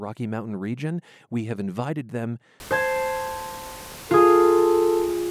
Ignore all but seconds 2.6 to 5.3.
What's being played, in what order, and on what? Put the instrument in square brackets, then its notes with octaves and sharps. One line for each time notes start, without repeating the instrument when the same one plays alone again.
[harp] C5 A5 G#6
[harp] F4 G#4 [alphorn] A4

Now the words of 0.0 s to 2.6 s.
Rocky Mountain region. We have invited them